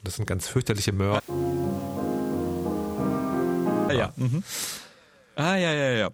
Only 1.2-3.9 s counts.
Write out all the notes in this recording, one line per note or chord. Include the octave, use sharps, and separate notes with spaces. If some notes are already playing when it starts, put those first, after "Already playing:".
F2 C#3 F3 C4
G2 G3 C#4
D#3 G#3 C4 F4
F2 D#3 A#3
D#2 D#3 G#3
C3 D#3 G3
F3 C4 G4
A#2 G#3 D#4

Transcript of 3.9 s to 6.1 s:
Ah, ja. Mhm. Ah, ja, ja, ja.